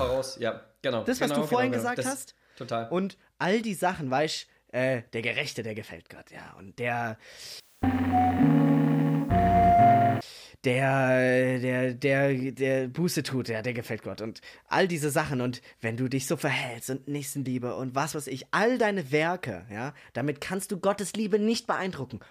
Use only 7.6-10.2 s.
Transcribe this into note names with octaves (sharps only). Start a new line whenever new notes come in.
F#2 B3 C4
F#5
D#3 A#3 B3 C#4
A#1 F#2 F5
A2 C3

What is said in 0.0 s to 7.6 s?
heraus. Ja, genau. Das, was genau, du vorhin genau, genau. gesagt Das- hast. Total. Und all die Sachen, weißt äh, der Gerechte, der gefällt Gott, ja. Und der,